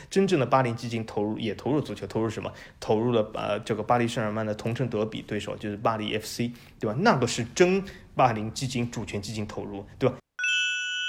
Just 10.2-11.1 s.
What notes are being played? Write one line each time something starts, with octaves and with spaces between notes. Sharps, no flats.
F#6 E7 F#7 G7